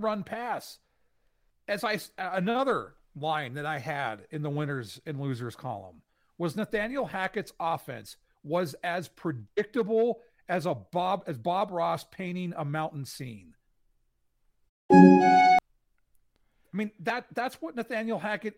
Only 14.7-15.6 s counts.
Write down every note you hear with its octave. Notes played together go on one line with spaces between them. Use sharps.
F#3 C#4 F#4 G#5
F#5